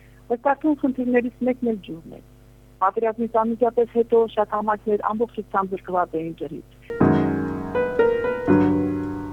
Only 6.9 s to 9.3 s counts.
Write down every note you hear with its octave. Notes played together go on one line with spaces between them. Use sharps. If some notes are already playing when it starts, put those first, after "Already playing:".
Already playing: A#4
F#2 D#3 G#3
B4
A#4
B4
G2 D3 F#3 B4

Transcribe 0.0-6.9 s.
Վստահություն խնդիրներից մեկն էլ ջուրն է։ Պատերազմից անմիջապես հետո շատ համակներ ամբողջությամբ զրկված էին ջրից